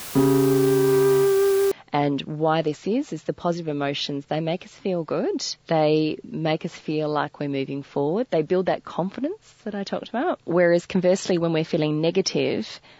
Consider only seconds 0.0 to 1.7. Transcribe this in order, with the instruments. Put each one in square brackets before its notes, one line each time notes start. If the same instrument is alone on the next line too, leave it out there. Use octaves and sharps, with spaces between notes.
[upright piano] C#3 [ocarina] G4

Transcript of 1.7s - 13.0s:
And why this is, is the positive emotions, they make us feel good. They make us feel like we're moving forward. They build that confidence that I talked about. Whereas conversely, when we're feeling negative,